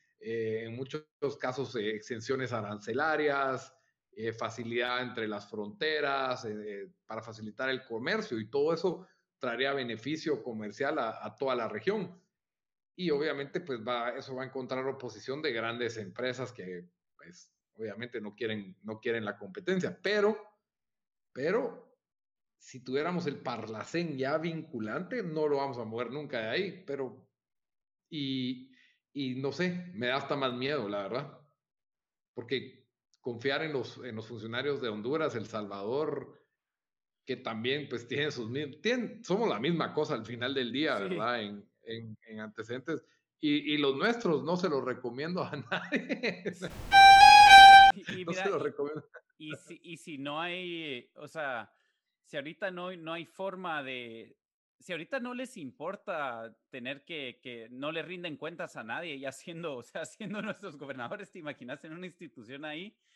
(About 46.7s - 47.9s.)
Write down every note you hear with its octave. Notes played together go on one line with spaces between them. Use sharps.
G5
G#5
G5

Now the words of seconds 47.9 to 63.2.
y no se los recomiendo. Y si, y si no hay, o sea, si ahorita no, no hay forma de, si ahorita no les importa tener que, que no le rinden cuentas a nadie y haciendo, o sea, siendo nuestros gobernadores, ¿te imaginas en una institución ahí,